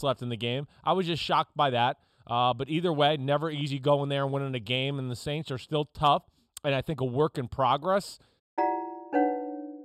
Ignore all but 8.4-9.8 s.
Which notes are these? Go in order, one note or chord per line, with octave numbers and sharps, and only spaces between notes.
E4 F4 G4 D5 F#5 A#5
D4 D#4 B4 C#5 F#5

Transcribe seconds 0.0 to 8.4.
left in the game. I was just shocked by that. Uh, but either way, never easy going there and winning a game, and the Saints are still tough, and I think a work in progress